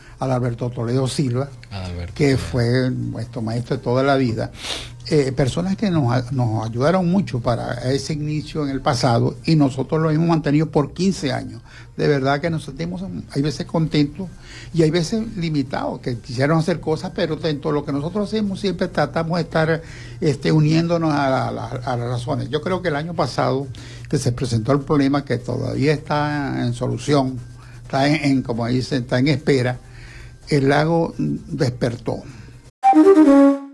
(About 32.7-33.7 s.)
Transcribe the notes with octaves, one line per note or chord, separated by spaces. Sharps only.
G5
D#4
G4
D#4
C#4